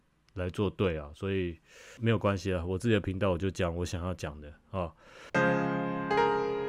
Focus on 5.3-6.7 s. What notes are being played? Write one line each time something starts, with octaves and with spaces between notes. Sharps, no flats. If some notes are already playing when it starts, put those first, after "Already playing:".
C#3 F3 G#3 C5
G#4
A#4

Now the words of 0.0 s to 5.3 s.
来作对啊，所以没有关系啊。我自己的频道我就讲我想要讲的啊，